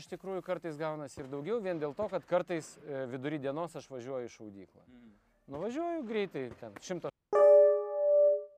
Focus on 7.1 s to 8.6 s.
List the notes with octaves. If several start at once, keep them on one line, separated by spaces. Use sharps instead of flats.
G#4 D5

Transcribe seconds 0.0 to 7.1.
iš tikrųjų kartais gaunasi ir daugiau, vien dėl to, kad kartais e, vidury dienos aš važiuoju į šaudyklą. Nuvažiuoju greitai, ten šimtą